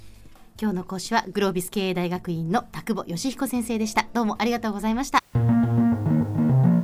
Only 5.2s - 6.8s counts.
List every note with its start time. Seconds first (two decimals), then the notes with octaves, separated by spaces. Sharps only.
5.35 A#2
5.49 A#3
5.63 A#2
5.78 A#3
5.92 G#2
6.06 D#3 A#3
6.20 G#2
6.35 D#3 A#3
6.49 C3
6.63 F3 A#3